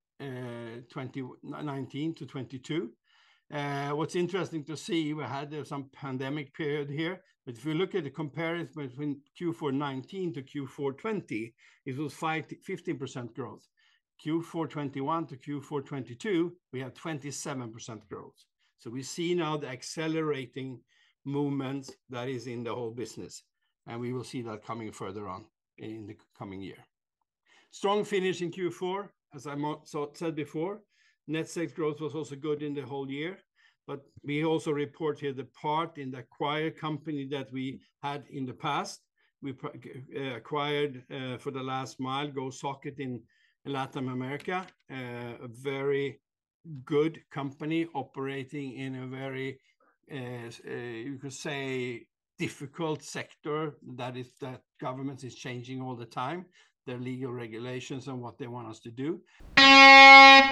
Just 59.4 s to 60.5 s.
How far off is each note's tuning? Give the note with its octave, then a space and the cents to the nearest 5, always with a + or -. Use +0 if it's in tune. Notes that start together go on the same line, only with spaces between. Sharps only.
C#4 -35